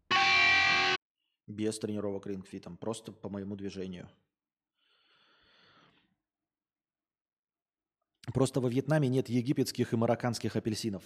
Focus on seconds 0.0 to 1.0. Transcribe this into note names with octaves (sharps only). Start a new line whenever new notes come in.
F#4 G5